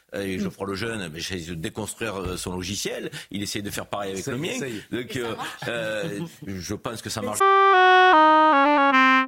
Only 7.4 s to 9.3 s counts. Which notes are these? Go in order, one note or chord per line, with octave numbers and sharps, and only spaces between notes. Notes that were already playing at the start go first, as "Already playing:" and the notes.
Already playing: G4
F#4
D#4
C#4
D4
C#4
C4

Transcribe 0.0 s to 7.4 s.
Euh, et Geoffroy mm. Lejeune, ben, j'essaie de déconstruire euh, son logiciel. Il essaie de faire pareil avec le mien. Donc, euh, je pense que ça marche.